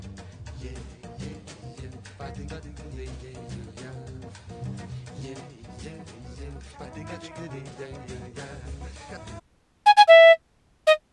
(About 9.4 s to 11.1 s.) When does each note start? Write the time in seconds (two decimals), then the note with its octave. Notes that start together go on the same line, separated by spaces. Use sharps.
9.86 G#5
9.97 G#5
10.08 E5
10.87 D#5